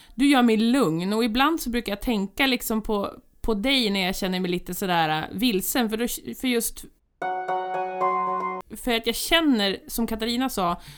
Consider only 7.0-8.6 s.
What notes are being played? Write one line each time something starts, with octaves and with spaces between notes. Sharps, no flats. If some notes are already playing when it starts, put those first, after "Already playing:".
F#3 F#5
F#3 F#5
F#3 G#5
F#3 C6
F#3
C6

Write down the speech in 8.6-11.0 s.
för att jag känner, som Katarina sa,